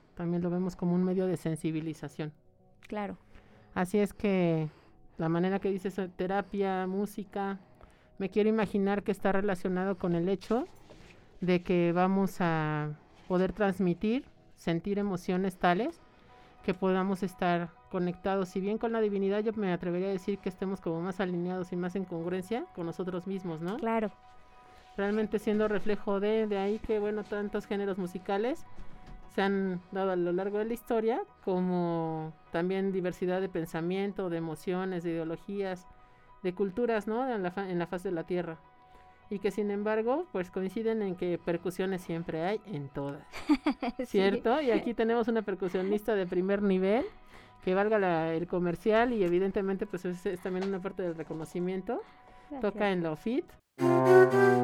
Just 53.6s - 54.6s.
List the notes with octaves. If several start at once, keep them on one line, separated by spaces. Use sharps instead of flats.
C3 F4
F#4
B2 G4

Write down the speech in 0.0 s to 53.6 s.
también lo vemos como un medio de sensibilización. Claro. Así es que la manera que dices terapia, música, me quiero imaginar que está relacionado con el hecho de que vamos a poder transmitir, sentir emociones tales que podamos estar conectados, si bien con la divinidad, yo me atrevería a decir que estemos como más alineados y más en congruencia con nosotros mismos, ¿no? Claro. Realmente siendo reflejo de, de ahí que, bueno, tantos géneros musicales se han dado a lo largo de la historia, como también diversidad de pensamiento, de emociones, de ideologías, de culturas, ¿no? En la, en la faz de la Tierra. Y que sin embargo, pues coinciden en que percusiones siempre hay en todas. ¿Cierto? Y aquí tenemos una percusionista de primer nivel, que valga el comercial y evidentemente pues es, también una parte del reconocimiento. Toca en la OFIT,